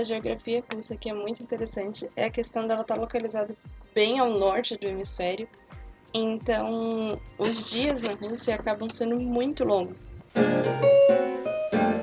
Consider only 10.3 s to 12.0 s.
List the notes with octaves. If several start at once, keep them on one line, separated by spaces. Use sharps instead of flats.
G2 C3 F3 G#3 A#3 D4
C3 A#4
C#5
B3 C4 F#4
D#5
F2 G3 A3 A#3 D4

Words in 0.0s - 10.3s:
geografia russa que é muito interessante é a questão dela estar localizada bem ao norte do hemisfério. Então, os dias na Rússia acabam sendo muito longos.